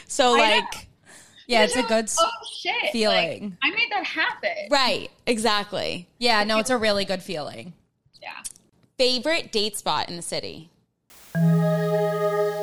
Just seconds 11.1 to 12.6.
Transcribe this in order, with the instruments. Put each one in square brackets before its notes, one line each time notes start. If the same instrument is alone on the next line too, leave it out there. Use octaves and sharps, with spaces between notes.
[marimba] E3 [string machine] G#4 D#5